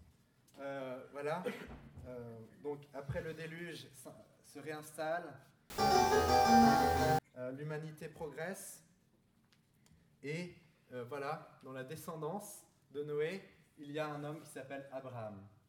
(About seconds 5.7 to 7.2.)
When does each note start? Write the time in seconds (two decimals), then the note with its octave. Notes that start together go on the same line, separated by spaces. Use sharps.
5.78 C#2 G4
5.91 F#4
5.95 B2 G4
6.11 E2 G#4
6.28 B2 G4
6.45 D#2 G4
6.62 C#3 E3
6.78 E2
6.96 C3 D#3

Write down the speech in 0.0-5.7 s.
euh, voilà, euh, donc après le déluge se réinstalle,